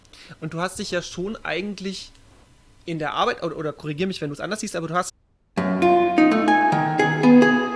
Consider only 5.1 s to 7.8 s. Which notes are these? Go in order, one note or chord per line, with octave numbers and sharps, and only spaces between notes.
F#2
F4
D#4
A3
G#5
D#3
G#4
B3
G#4